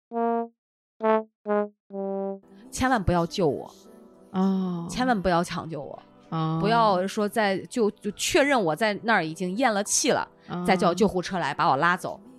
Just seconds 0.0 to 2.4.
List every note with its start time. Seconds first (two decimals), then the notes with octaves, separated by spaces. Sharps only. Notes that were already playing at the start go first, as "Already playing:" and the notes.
0.14 A#3
1.03 A3
1.47 G#3
1.92 G3